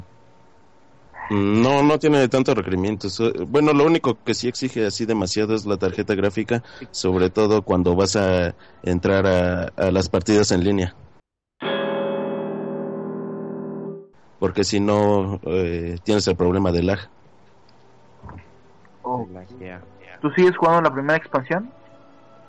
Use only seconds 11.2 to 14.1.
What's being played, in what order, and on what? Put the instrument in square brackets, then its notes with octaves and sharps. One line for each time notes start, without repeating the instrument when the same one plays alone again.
[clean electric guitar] B2 E3 G3 G#3 C#5